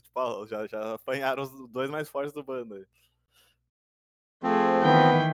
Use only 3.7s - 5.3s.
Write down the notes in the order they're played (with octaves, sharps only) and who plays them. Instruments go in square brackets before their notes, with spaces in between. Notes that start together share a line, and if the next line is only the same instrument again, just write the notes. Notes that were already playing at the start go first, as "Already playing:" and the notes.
[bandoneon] F3 C4 [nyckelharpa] A3 G#4 [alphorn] C5
[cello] D#3 E3 [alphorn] B3 [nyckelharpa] G5